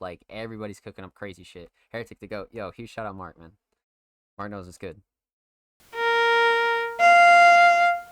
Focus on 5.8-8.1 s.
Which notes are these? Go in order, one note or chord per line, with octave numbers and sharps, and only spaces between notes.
A#4
F5